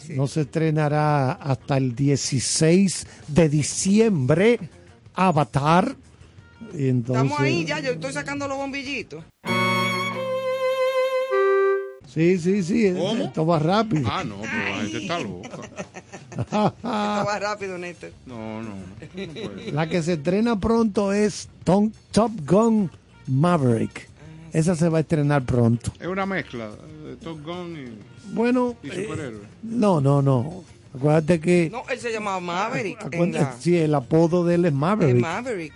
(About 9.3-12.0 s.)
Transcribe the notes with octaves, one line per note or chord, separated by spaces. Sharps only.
A#2 F#3 C#6
C5
G4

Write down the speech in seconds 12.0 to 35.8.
Sí, sí, sí. ¿Cómo? Esto va rápido. Ah, no, pero la gente está loca. Esto va rápido, Néstor. No, no. no. La que se estrena pronto es Tom- Top Gun Maverick. Esa se va a estrenar pronto. Es una mezcla de Top Gun y, Bueno, y eh, no, no, no. Acuérdate que No, él se llamaba Maverick. en la- sí, el apodo de él es Maverick.